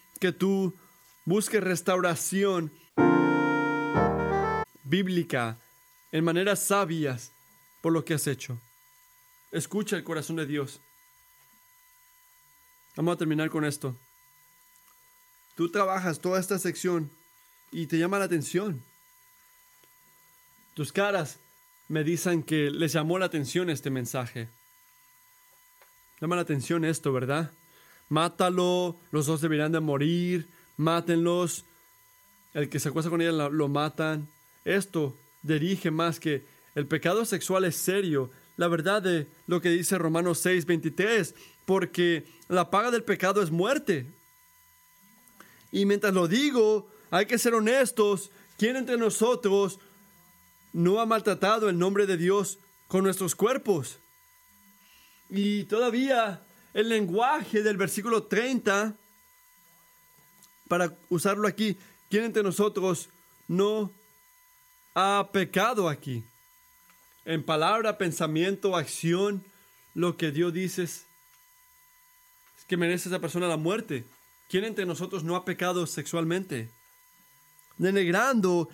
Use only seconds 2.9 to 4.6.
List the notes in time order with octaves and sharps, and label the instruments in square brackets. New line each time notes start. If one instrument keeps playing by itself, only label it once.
[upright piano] D3 F3 C4 F4 [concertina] A#4
[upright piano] D#2 D#3 G3 [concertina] A4
[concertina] A#4
G4
A4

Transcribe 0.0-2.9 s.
que tú busques restauración